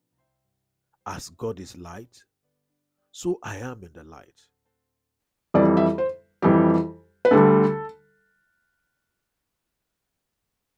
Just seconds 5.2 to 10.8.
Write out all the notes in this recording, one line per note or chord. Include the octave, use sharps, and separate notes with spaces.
F2 E3 G3 D5
E5
C5
F2 E3 G3 G4
B4
D2 D3 G3 A4